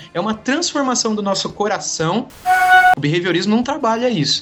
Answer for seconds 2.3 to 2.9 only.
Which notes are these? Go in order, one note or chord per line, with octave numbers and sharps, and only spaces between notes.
F#5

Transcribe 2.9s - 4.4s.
O behaviorismo não trabalha isso.